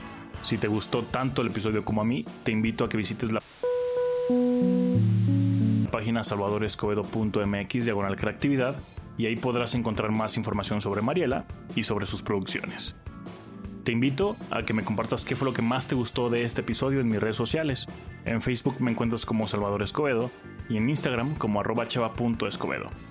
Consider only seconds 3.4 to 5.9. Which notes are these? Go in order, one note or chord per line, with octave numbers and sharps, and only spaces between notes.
B4
B4
B3
F#3
A2
C#4
A3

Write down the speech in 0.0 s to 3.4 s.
Si te gustó tanto el episodio como a mí, te invito a que visites la